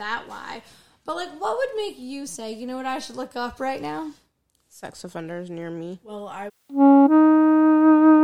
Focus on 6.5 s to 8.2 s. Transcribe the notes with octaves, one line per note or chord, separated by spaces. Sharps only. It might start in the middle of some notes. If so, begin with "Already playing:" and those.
C#4
D#4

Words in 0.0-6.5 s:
that why. But like, what would make you say, you know what I should look up right now? Sex offenders near me. Well, I